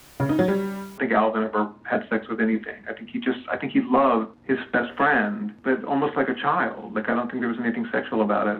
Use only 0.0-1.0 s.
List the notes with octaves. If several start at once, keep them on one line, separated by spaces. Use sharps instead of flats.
C#3
D#4
F#3
G3